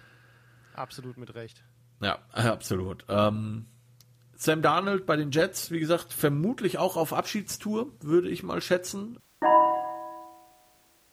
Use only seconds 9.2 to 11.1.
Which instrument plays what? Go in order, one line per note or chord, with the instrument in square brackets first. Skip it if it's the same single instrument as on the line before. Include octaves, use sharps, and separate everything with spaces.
[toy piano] E4 D#5 F#5 B5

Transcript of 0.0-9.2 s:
Absolut mit Recht. Ja, absolut. Ähm, Sam Darnold bei den Jets, wie gesagt, vermutlich auch auf Abschiedstour, würde ich mal schätzen.